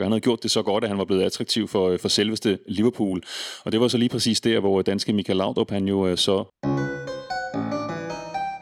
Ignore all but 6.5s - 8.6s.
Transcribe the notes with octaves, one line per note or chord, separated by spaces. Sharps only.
C#2
B4
C5
F#5
A1
D4
E3
D#4
G5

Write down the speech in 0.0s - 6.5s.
Og Han havde gjort det så godt, at han var blevet attraktiv for, uh, for selveste Liverpool. Og det var så lige præcis der, hvor danske Michael Laudrup han jo uh, så